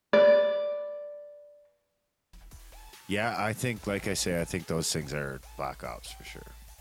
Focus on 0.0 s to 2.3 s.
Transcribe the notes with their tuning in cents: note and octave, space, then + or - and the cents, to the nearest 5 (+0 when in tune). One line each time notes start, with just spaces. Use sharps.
B4 +0 D5 +0